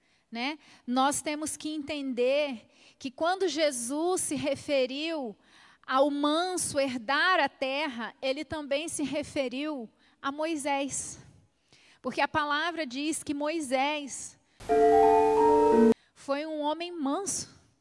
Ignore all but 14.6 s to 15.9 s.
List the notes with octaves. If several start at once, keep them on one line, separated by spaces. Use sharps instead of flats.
D4 A4 F5
F5
G5
D4 A4 A5
D4 A4 A#5
D5
A#4
A#3 F4 A4